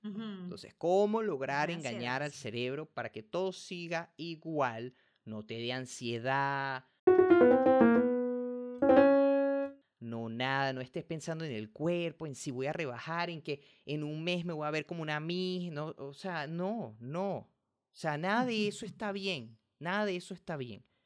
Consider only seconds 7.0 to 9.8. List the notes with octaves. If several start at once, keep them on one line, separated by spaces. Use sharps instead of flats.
F#4
F#4
F4
B3
C4
C4
A#3
B3
C#4
C4
C#4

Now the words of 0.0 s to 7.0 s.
Entonces, ¿cómo lograr engañar al cerebro para que todo siga igual? No te dé ansiedad,